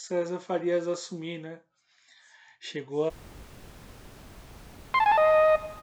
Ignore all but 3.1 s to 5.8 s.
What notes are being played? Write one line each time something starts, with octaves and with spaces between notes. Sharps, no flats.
C6
A5
G#5
A5
D#5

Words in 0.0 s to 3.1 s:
César Farias assumir, né? Chegou